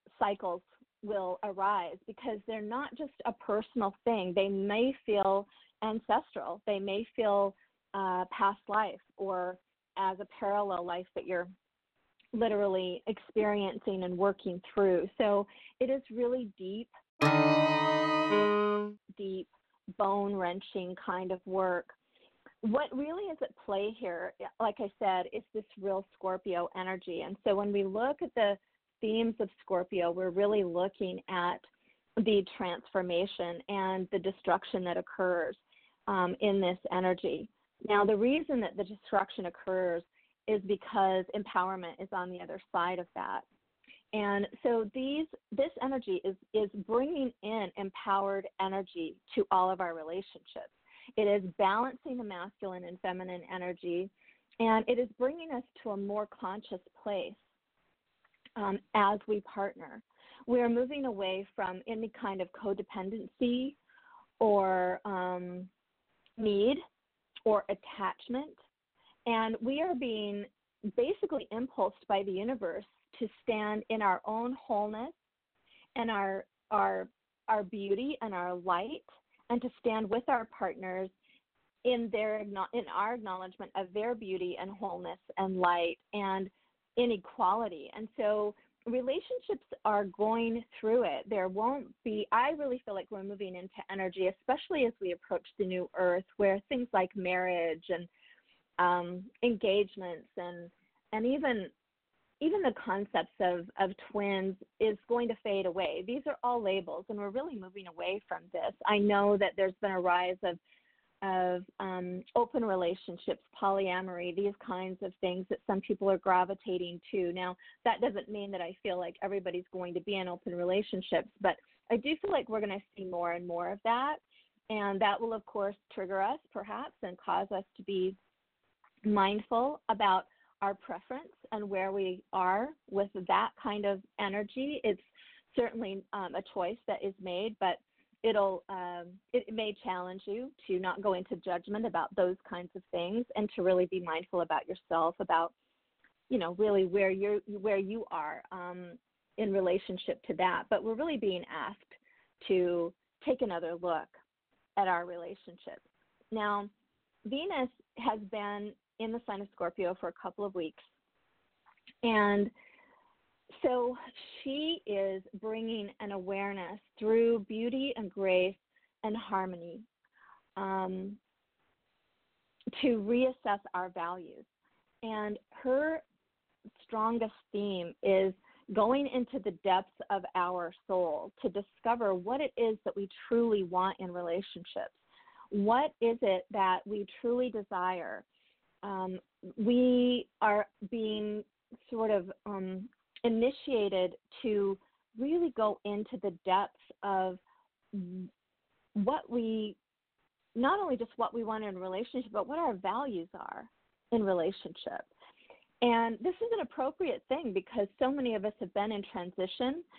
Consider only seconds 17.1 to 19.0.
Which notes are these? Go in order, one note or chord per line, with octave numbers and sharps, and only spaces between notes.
D3 D#3 D#4 D#5 B5
G#3